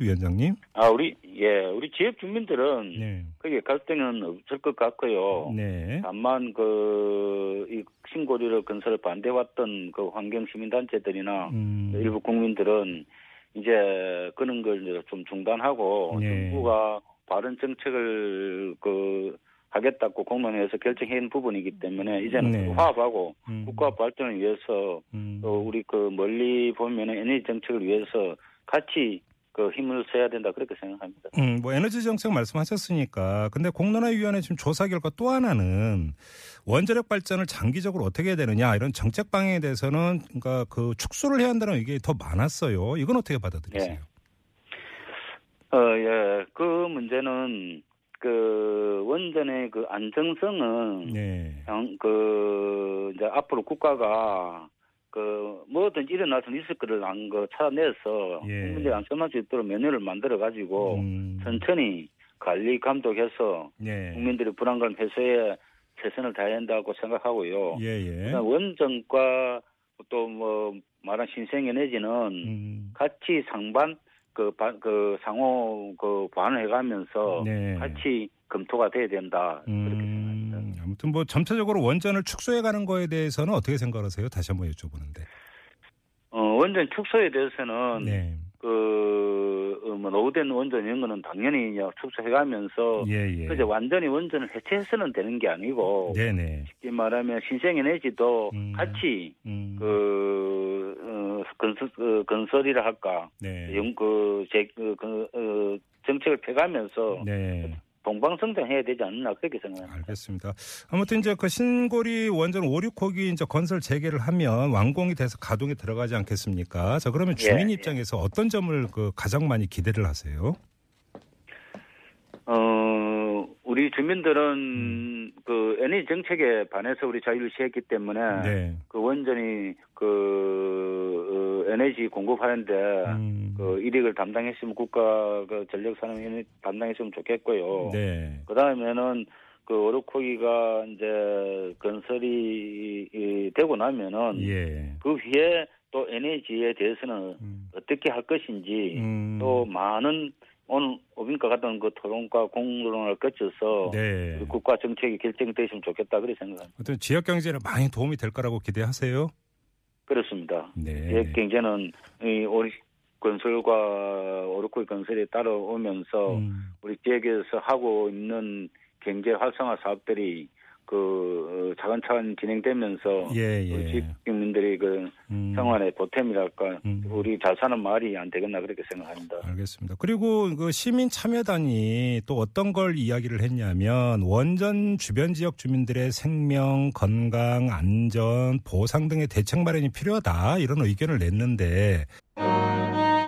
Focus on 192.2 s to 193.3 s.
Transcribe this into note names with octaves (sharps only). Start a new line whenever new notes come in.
G#2 F#3 A#3 D#4
D#4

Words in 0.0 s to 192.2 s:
위원장님? 아 우리 예 우리 지역 주민들은 네. 그게 갈등은 없을 것 같고요. 네. 다만 그이 신고리를 건설을 반대왔던 그 환경 시민 단체들이나 음. 일부 국민들은 이제 그런 걸 좀 중단하고 네. 정부가 바른 정책을 그 하겠다고 공론회에서 결정한 부분이기 때문에 이제는 네. 그 화합하고 음. 국가 발전을 위해서 음. 또 우리 그 멀리 보면은 에너지 정책을 위해서 같이 그 힘을 써야 된다 그렇게 생각합니다. 음, 뭐 에너지 정책 말씀하셨으니까 근데 공론화위원회 지금 조사 결과 또 하나는 원자력 발전을 장기적으로 어떻게 해야 되느냐 이런 정책 방향에 대해서는 그러니까 그 축소를 해야 한다는 의견이 더 많았어요. 이건 어떻게 받아들이세요? 예. 어, 예. 그 문제는 그 원전의 그 안정성은 네. 양- 그 이제 앞으로 국가가 그 뭐든지 일어날 수 있을 거를 안거 찾아내서 예. 국민들이 안심할 수 있도록 면허를 만들어 가지고 음. 천천히 관리 감독해서 네. 국민들의 불안감 해소에 최선을 다해야 한다고 생각하고요. 예, 예. 원전과 또 뭐 말한 신생에너지는 음. 같이 상반 그, 바- 그 상호 그 반응해가면서 네. 같이 검토가 돼야 된다 그렇게 생각합니다. 음, 아무튼 뭐 전체적으로 원전을 축소해 가는 거에 대해서는 어떻게 생각하세요? 다시 한번 여쭤보는데. 어, 원전 축소에 대해서는 네. 그, 어, 뭐, 노후된 원전 이런 거는 당연히 축소해가면서 예, 예. 그저 완전히 원전을 해체해서는 되는 게 아니고 네네. 쉽게 말하면 신생 에너지도 음. 같이 음. 그 어, 건설 그 건설이라 할까 네. 연그제 그, 그, 어, 정책을 펴가면서 네. 동방성장해야 되지 않나 그렇게 생각합니다. 알겠습니다. 아무튼 이제 그 신고리 원전 5, 6호기 이제 건설 재개를 하면 완공이 돼서 가동에 들어가지 않겠습니까? 자, 그러면 주민 예, 입장에서 어떤 점을 그 가장 많이 기대를 하세요? 어, 우리 주민들은 그 에너지 정책에 반해서 우리 자유를 시했기 때문에 네. 그 원전이 그 어, 에너지 공급하는데 음. 그 이익을 담당했으면 국가 그 전력 산업 에너지 담당했으면 좋겠고요. 네. 그 다음에는 그 오르코기가 이제 건설이 이, 되고 나면은 예. 그 위에 또 에너지에 대해서는 음. 어떻게 할 것인지 음. 또 많은 오늘 오빈과 같은 그 토론과 공론을 거쳐서 네. 우리 국가 정책이 결정되시면 좋겠다 그렇게 생각합니다. 어떤 지역 경제에 많이 도움이 될 거라고 기대하세요? 그렇습니다. 네. 지역 경제는 이 오리 건설과 오르코이 건설이 따라오면서 음. 우리 지역에서 하고 있는 경제 활성화 사업들이 그 어, 차근차근 진행되면서 예, 예. 우리 지역 주민들이 그 음. 생활의 보탬이랄까 음. 우리 잘 사는 마을이 안 되겠나 그렇게 생각합니다. 알겠습니다. 그리고 그 시민 참여단이 또 어떤 걸 이야기를 했냐면 원전 주변 지역 주민들의 생명, 건강, 안전, 보상 등의 대책 마련이 필요하다 이런 의견을 냈는데